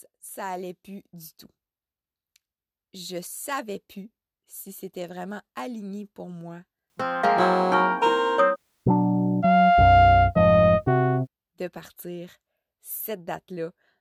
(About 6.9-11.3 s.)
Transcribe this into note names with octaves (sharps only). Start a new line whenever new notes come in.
F3 C4
G#3 A#3 C4 F5
F#3 E4
D#4 A#4 G5 C#6
E4 A#4 C5 A#5
C4 C#5 D#6
B2 F#3 D4
F#3 F5
B1 F#2
F1 G#2 F3 D#5
C3 F#4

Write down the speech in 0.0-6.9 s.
ça allait plus du tout. Je savais plus si c'était vraiment aligné pour moi